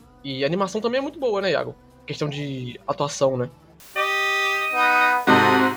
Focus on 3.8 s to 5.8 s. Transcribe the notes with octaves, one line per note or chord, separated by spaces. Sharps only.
G4 D#5
B3 D#4
G#2 C3 F#4 A4 D#5 G6